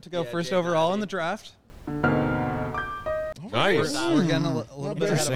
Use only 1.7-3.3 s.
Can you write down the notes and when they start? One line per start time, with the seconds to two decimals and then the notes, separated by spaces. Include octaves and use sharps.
1.87 D3
2.03 D2 G#2 B2 A#3 C4 F6
2.74 D6 G6
3.06 D#5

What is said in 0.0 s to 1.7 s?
To go Yeah, first Jaden overall in Ivey. the draft.